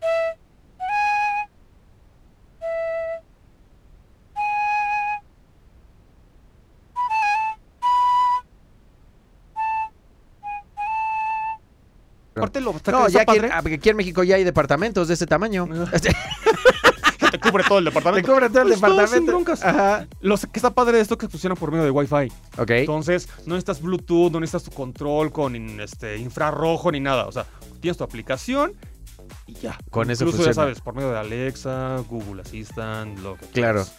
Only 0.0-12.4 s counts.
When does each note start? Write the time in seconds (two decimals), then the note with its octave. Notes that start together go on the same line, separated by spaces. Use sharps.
0.03 E5
0.80 F#5
0.89 G#5
2.62 E5
4.37 G#5
6.97 B5
7.09 A5
7.23 G#5
7.35 A5
7.83 B5
9.57 A5
10.44 G#5
10.78 G#5
10.87 A5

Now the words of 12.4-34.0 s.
Y aparte, lo está, no, está ya aquí, padre, ah, porque aquí en México ya hay departamentos de ese tamaño. que te cubre todo el Te departamento. cobran todo el Pues todo sin departamento. broncas. Ajá. Lo que está padre de esto es que funciona por medio de Wi-Fi. Ok. Entonces, no necesitas Bluetooth, no necesitas tu control con este, infrarrojo ni nada. O sea, tienes tu aplicación y ya. Con eso funciona. ya sabes, por medio de Alexa, Google Assistant, lo que Claro, quieras.